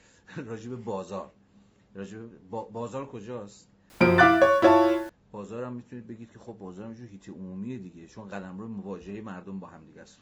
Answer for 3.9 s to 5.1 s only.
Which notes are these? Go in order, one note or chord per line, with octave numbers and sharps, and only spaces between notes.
F#2 F3 D7
E4 E5 F5 D6 F#6 A6
C#5
E4 F4 C#5 A5